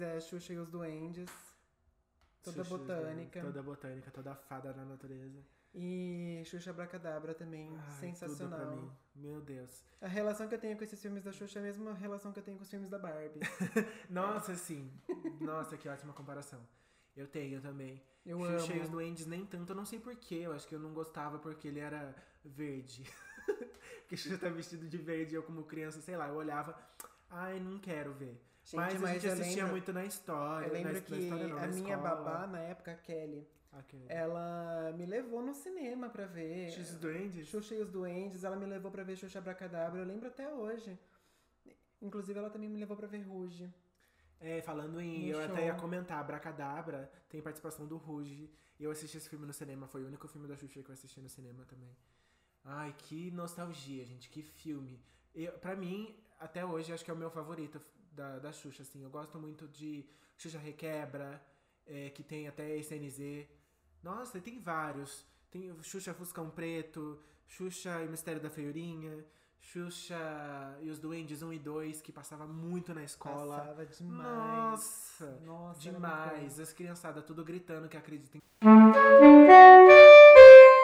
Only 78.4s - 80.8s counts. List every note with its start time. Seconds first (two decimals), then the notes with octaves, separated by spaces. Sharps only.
78.65 A3
78.95 C#5
79.20 D4
79.48 F#4
79.88 D5
80.36 C5